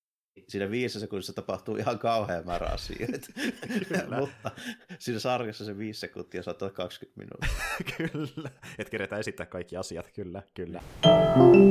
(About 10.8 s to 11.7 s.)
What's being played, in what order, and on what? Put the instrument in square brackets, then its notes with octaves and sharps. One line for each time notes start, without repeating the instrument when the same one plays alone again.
[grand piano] F1 E5 G7
[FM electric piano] C3 F4
[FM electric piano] G3 [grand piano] E7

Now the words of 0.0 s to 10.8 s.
Siinä viisi sekunnissa tapahtuu ihan kauhean määrä asioita. Mutta siinä sarjassa se viisi sekuntia saattaa 20 minuuttia. kyllä, että keretään esittää kaikki asiat, kyllä, kyllä.